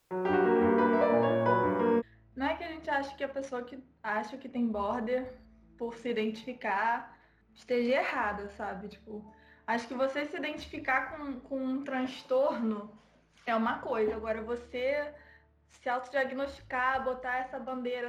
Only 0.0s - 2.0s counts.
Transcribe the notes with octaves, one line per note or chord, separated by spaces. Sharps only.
F#3
G2 G4
F#4
A#3
G4
G2
A#3 B4
A#3 E5
D5
A#2
C#5
A#2
F#3 B4
G2
A#3